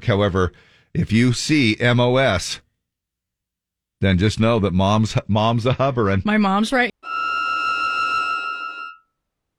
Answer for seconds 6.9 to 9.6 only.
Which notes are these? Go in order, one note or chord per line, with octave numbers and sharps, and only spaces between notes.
E6 F6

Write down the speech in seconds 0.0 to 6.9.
However, if you see MOS, then just know that mom's mom's a hovering. My mom's right